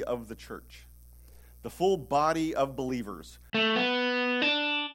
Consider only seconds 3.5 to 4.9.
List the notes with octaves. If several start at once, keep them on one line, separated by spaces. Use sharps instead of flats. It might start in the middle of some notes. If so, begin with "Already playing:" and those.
A3
B3
D4